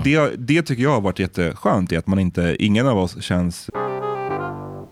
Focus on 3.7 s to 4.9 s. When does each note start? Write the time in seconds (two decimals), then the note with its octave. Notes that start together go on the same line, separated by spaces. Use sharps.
3.75 C3 G3 D4 G#4
3.88 G4
4.01 G#4
4.15 G4
4.29 G1 G2 D3 G4
4.39 F4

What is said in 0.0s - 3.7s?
det, det tycker jag har varit jätteskönt i att man inte, ingen av oss känns